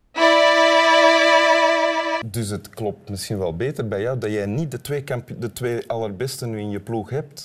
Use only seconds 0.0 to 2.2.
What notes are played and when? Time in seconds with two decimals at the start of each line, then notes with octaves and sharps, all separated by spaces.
0.17 E4 D5